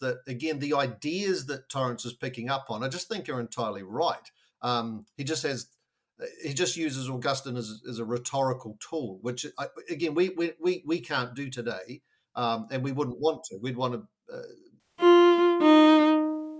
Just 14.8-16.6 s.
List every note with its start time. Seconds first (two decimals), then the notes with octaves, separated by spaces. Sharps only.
15.00 F4
15.62 D#4